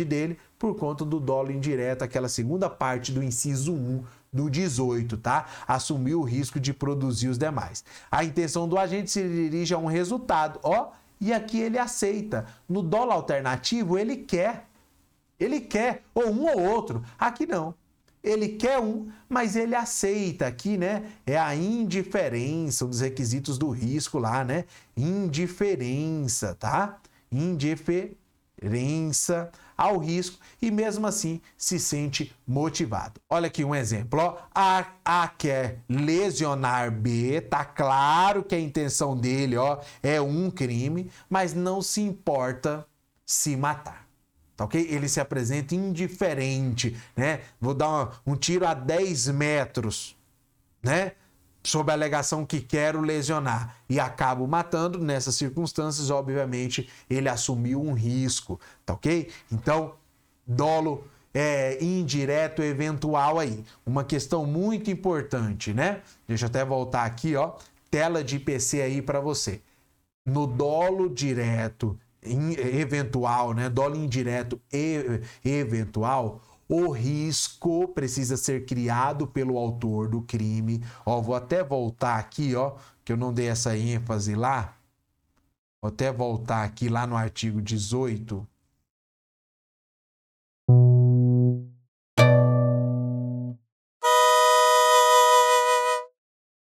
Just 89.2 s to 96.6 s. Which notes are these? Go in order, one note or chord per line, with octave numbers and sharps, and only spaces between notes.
B2
B2 D5
B4 D#5